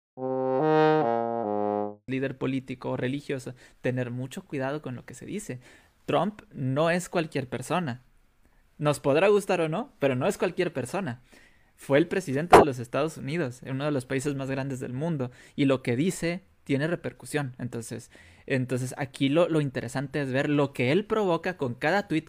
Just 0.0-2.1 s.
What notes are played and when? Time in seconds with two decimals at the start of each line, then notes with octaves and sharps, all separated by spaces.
0.18 C3
0.60 D#3
1.02 A#2
1.43 G#2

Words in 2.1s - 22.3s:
líder político o religioso, tener mucho cuidado con lo que se dice. Trump no es cualquier persona. Nos podrá gustar o no, pero no es cualquier persona. Fue el presidente de los Estados Unidos, uno de los países más grandes del mundo, y lo que dice tiene repercusión. Entonces, entonces aquí lo, lo, interesante es ver lo que él provoca con cada tweet